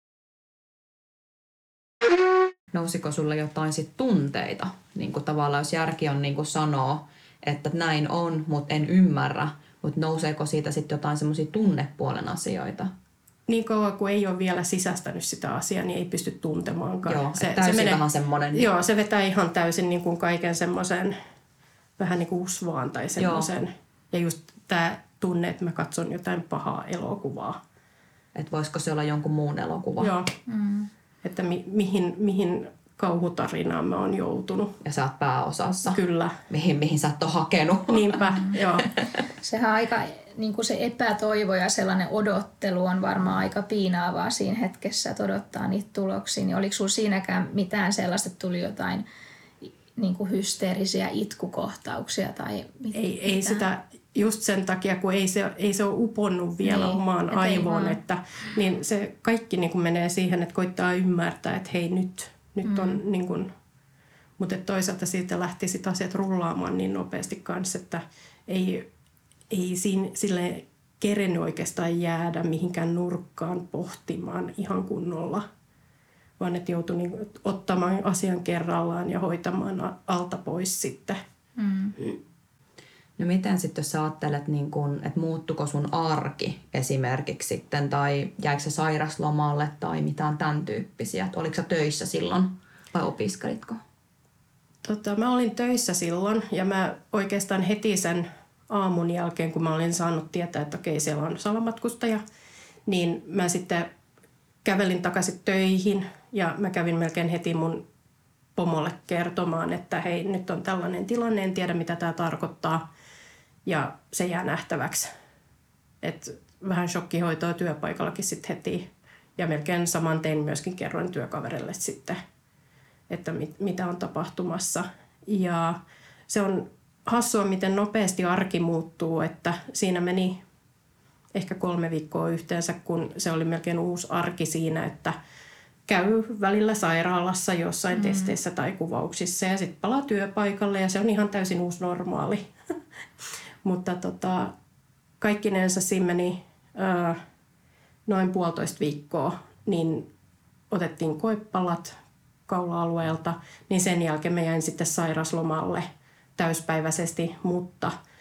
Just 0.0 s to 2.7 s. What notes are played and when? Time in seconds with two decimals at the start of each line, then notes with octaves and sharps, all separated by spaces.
2.02 A#4
2.10 F4
2.17 F#4